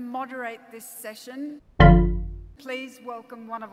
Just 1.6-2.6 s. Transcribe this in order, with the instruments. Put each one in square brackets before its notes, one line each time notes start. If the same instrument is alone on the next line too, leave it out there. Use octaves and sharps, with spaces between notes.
[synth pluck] G1 F2 D3 F4 B5